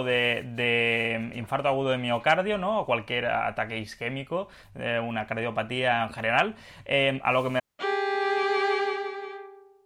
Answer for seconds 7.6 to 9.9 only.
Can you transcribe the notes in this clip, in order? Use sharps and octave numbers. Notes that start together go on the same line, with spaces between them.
G4 G#4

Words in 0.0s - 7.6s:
de, de infarto agudo de miocardio, ¿no? O cualquier ataque isquémico, eh, una cardiopatía en general. Eh, a lo que me